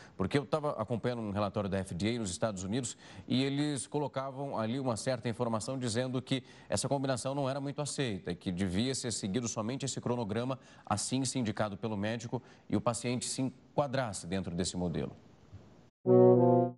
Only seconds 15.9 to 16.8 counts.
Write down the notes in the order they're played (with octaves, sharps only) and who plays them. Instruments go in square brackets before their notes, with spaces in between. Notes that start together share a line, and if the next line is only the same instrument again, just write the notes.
[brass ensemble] B2 F#3
F3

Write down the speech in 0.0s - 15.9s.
Porque eu estava acompanhando um relatório da FDA nos Estados Unidos e eles colocavam ali uma certa informação dizendo que essa combinação não era muito aceita e que devia ser seguido somente esse cronograma, assim se indicado pelo médico, e o paciente se enquadrasse dentro desse modelo.